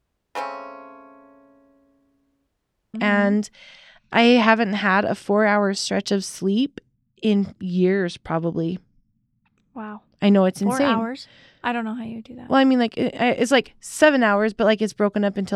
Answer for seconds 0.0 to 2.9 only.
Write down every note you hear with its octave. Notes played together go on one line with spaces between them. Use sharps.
C#3 A3 C4 C#4